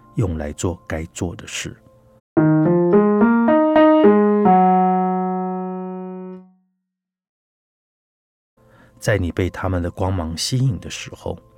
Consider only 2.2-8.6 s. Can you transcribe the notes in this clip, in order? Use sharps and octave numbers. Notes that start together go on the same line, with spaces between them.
D#3
F3
G#3
A#3
D#4
D#4
G#3
F#3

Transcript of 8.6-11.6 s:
在你被他们的光芒吸引的时候，